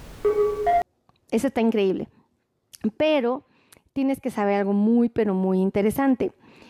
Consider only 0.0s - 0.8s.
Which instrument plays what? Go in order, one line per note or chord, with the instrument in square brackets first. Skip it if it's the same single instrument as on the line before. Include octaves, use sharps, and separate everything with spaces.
[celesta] G#4
F5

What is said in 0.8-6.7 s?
eso está increíble. Pero tienes que saber algo muy, pero muy interesante.